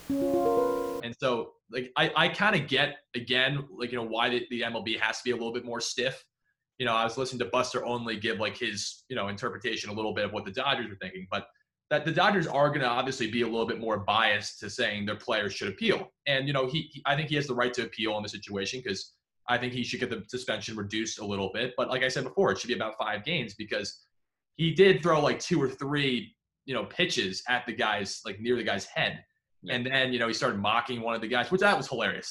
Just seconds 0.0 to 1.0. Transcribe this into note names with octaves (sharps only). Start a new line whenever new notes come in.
C#4
F4
F4
A#4
B4